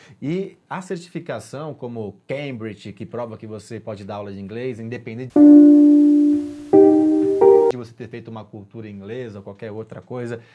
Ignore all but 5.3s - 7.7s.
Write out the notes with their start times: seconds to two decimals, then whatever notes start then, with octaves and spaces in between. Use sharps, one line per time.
5.36 D4 F4
6.73 D#4 G4
7.41 G4 A#4